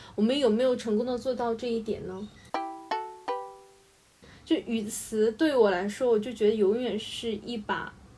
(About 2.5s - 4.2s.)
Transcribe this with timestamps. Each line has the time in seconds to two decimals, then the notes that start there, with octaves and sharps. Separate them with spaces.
2.54 E4 G4
2.91 F#4 A4
3.28 G4 B4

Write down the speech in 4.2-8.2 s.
就语词对我来说，我就觉得永远是一把，